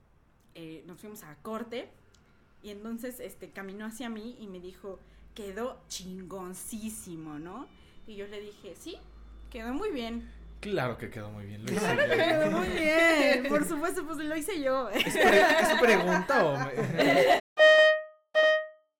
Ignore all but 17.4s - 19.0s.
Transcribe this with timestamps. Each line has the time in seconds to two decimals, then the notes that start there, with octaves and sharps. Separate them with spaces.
17.59 D#5
18.35 D#5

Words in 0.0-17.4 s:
eh, nos fuimos a corte y entonces este caminó hacia mí y me dijo, quedó chingoncísimo, ¿no? Y yo le dije, sí, quedó muy bien. Claro que quedó muy bien. Lo hice Claro bien. Quedó muy bien, por supuesto, pues lo hice yo. ¿Es, pre- ¿Es pregunta o me-